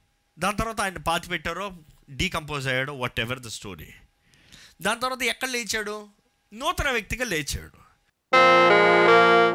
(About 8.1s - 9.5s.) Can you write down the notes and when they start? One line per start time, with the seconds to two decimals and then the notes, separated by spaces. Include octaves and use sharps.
8.31 A#2 F3 C4
8.70 G#3
9.08 A#3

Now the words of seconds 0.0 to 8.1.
దాని తర్వాత ఆయన పాతి పెట్టారో డీకంపోజ్ అయ్యాడో వాట్ ఎవర్ ద స్టోరీ దాని తర్వాత ఎక్కడ లేచాడు? నూతన వ్యక్తిగా లేచాడు.